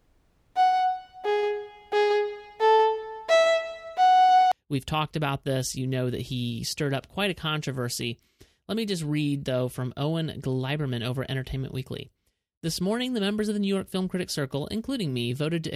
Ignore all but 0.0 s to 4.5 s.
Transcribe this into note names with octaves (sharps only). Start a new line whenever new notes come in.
F#5
G#4
G#4
A4
E5
F#5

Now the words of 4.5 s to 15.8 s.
We've talked about this. You know that he stirred up quite a controversy. Let me just read, though, from Owen Gleiberman over Entertainment Weekly. This morning, the members of the New York Film Critics Circle, including me, voted to